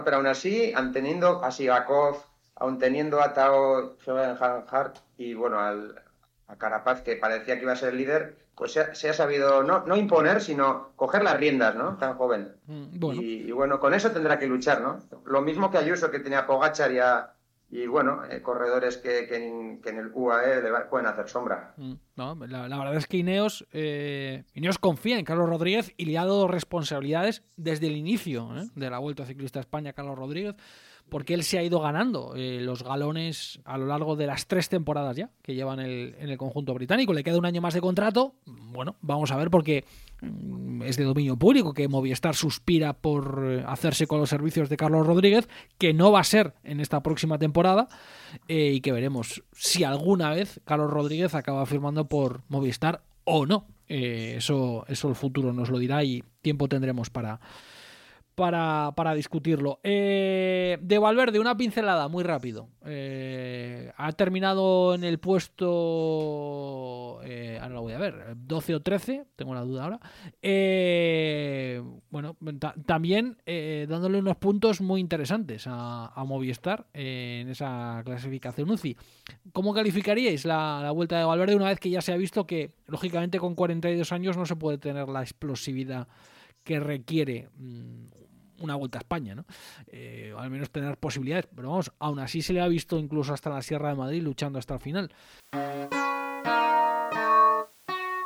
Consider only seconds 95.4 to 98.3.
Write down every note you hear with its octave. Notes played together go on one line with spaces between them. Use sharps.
C#3
C#4 B4
A#3 D#4
A3 D#5
F#4